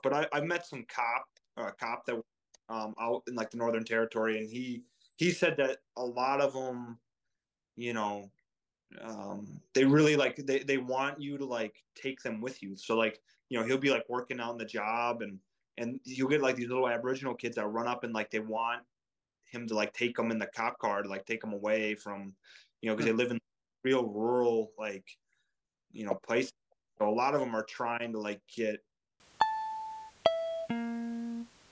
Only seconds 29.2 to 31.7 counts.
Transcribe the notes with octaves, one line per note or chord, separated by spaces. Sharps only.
A5
E5
A#3